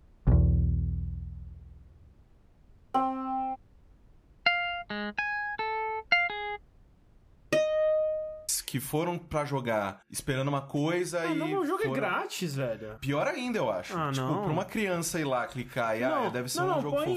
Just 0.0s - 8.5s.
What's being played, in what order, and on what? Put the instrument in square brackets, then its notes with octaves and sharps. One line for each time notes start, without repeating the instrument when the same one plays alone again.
[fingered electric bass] B1 E2
[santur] C4
[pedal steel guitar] F5
G#3
G#5
A4
F5
G#4
[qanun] D#5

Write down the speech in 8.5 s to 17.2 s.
que foram pra jogar esperando uma coisa Ah, e. não, o jogo foram... é grátis, velho. Pior ainda, eu acho. Ah, tipo, não. pra uma criança ir lá clicar e, ah, deve ser não, um não, jogo põe-